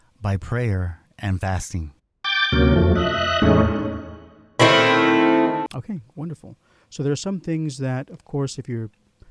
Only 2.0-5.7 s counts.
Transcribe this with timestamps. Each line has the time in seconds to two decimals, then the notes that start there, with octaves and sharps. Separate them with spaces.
2.24 G5 D6 G6 A6
2.52 D2 C3 F#3 A#3 C#4
2.76 F2 F3 A3
2.95 D#5 E5 F#6
3.42 E2 A2 G#3 A3 C#4 D#4
4.60 D#3 A3 C4 E4